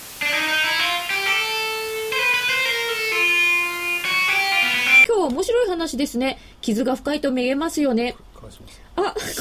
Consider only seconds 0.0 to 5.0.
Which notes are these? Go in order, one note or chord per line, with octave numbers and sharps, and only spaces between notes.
D4
D#4
D#4
E4
F4
G4
A4
C5
B4
B4
C5
A#4
A4
F4
F#4
G4
F4
B3
B3
C4